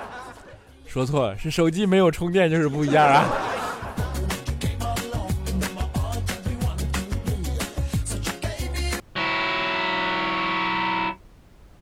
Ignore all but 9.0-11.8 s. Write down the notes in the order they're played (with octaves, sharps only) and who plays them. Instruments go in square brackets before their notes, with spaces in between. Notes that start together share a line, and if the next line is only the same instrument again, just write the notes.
[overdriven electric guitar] F#3 E4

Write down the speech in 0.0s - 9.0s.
说错了，是手机没有充电就是不一样啊！